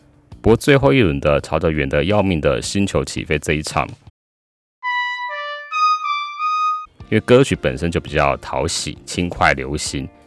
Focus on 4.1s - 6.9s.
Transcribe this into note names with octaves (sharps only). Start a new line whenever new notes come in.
B5
D5
D#6
D6
D#6